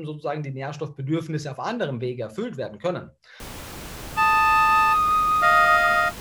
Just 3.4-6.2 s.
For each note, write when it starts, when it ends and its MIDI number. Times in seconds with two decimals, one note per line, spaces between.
4.17 4.93 81
4.17 6.00 87
5.42 6.08 75
5.42 6.08 77